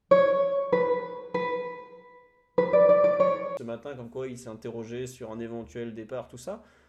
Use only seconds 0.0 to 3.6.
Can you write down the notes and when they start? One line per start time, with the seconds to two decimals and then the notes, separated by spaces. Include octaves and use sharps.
0.11 C#5
0.72 B4
1.34 B4
2.58 B4
2.73 D5
2.89 D5
3.04 D5
3.20 C#5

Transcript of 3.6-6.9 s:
ce matin, comme quoi il s'est interrogé sur un éventuel départ, tout ça.